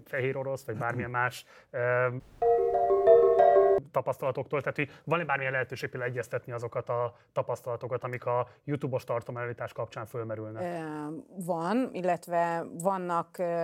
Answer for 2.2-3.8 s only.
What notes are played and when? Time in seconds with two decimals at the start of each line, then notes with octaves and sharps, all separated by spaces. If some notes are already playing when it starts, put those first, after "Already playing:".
2.42 A#4 F5
2.58 G4
2.74 D5 F5
2.90 G4
3.07 A#4 E5
3.23 G4
3.39 D5 F5
3.56 G4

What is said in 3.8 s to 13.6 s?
tapasztalatoktól. Tehát, hogy van-e bármilyen lehetőség például egyeztetni azokat a tapasztalatokat, amik a YouTube-os tartalományítás kapcsán fölmerülnek? Van, illetve vannak